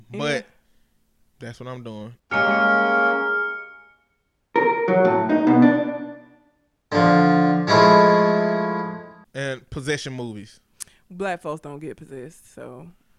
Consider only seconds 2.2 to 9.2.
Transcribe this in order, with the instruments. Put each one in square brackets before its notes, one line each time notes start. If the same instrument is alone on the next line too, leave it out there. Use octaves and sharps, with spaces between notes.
[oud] G#3 G4 [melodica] A#3 C#4 [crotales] F6 C#7
[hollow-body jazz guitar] A#4
F#3
A2
D#4
B2
D4
[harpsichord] D3 F3
F3 G#3 A3 E4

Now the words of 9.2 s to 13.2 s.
And possession movies. Black folks don't get possessed, so